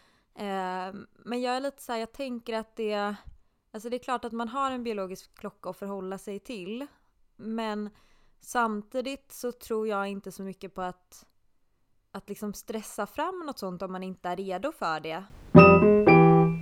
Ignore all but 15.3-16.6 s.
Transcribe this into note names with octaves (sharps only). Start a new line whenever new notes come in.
F2 G3 D#6 E7
G#3
E3 G4 D7